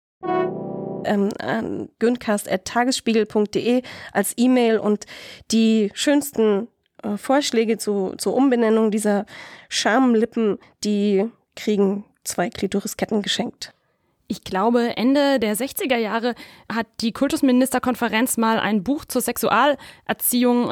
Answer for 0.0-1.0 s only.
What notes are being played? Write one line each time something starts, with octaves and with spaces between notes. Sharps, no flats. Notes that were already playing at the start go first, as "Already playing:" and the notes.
D2 C3 E3 G3 E4 F#4